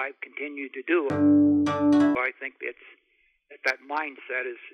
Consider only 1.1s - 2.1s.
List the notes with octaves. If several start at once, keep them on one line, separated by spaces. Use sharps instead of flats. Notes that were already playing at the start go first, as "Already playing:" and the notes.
Already playing: G2 D3
D3 D4
F#4
E4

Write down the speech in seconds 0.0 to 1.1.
I've continued to do.